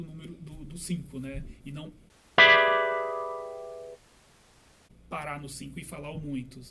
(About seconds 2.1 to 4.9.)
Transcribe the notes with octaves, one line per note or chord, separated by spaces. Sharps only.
G4 G#4 B4 D5 E5 B5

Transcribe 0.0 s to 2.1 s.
número do 5, né? E não